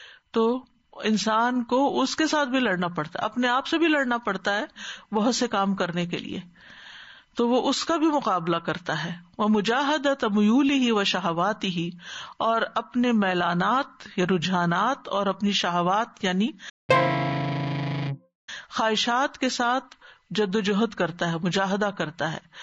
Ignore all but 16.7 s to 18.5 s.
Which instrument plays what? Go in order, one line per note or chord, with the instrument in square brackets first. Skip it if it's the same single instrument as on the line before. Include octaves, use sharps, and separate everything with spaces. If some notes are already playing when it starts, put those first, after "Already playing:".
[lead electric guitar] C#3 E3 [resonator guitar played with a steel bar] A#3 C#4 E4 [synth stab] C5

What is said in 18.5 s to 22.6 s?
خواہشات کے ساتھ جد و جہد کرتا ہے، مجاہدہ کرتا ہے۔